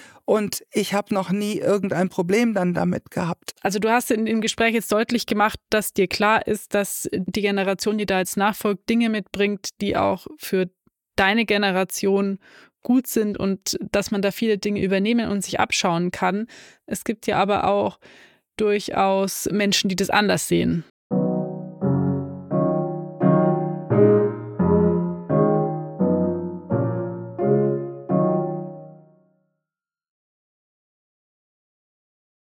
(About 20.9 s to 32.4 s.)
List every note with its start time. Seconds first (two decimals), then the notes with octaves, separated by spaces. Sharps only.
21.11 D#3 F#3 B3 D#4
21.81 F#2 C#3 F#3
22.51 D#3 F#3 C#4 F4
23.20 D#3 F#3 C#4 F4
23.90 A#2 G#3 D#4
24.59 F2 F3 G#3
25.29 D#3 G#3 C#4 F4
25.99 F#2 F3 B3 D#4
26.69 A#2 F3 A#3 C#4
27.38 C#3 G#3 C#4 F4
28.09 D#3 F#3 C#4 F4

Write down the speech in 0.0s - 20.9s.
Und ich habe noch nie irgendein Problem dann damit gehabt. Also du hast in dem Gespräch jetzt deutlich gemacht, dass dir klar ist, dass die Generation, die da jetzt nachfolgt, Dinge mitbringt, die auch für deine Generation gut sind und dass man da viele Dinge übernehmen und sich abschauen kann. Es gibt ja aber auch durchaus Menschen, die das anders sehen.